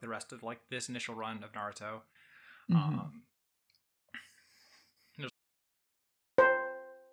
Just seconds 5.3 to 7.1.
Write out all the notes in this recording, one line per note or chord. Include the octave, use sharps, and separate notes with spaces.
C5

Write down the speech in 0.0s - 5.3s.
the rest of like this initial run of Naruto. Mhm. Um, there's